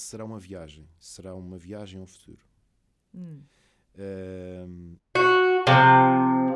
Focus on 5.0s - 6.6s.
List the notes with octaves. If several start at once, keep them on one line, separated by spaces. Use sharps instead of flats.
F#4
C3 F3